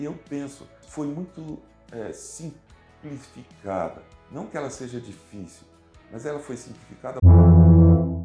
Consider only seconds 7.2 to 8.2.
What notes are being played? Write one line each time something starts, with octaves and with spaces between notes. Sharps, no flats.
F2 E3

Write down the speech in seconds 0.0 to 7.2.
eu penso foi muito é, simplificada. Não que ela seja difícil, mas ela foi simplificada